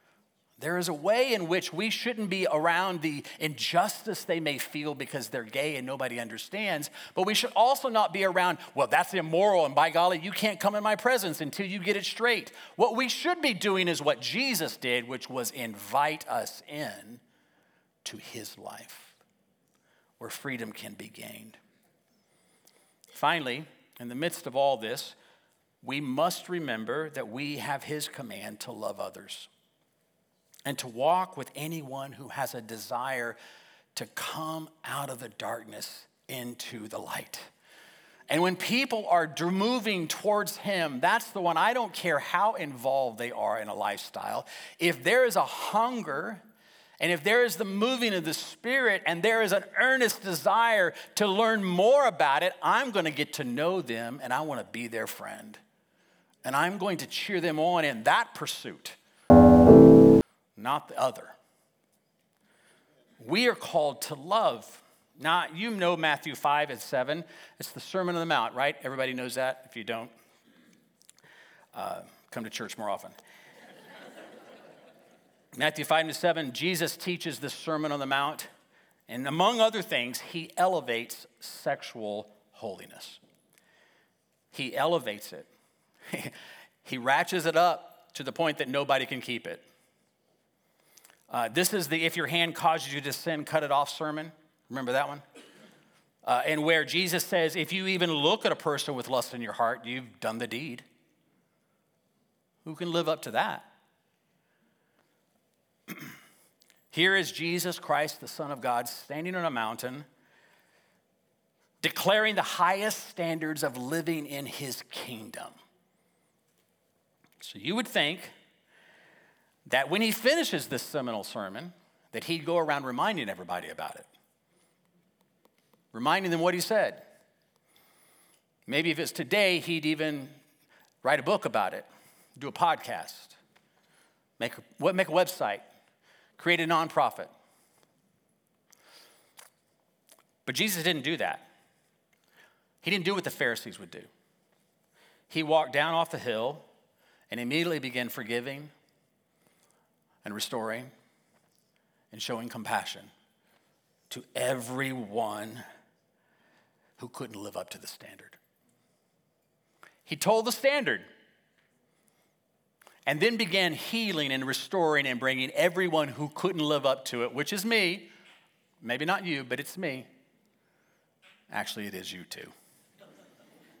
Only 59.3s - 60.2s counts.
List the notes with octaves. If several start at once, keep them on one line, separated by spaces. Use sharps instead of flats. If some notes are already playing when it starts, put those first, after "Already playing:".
Already playing: E2 G2
C3 E3 A3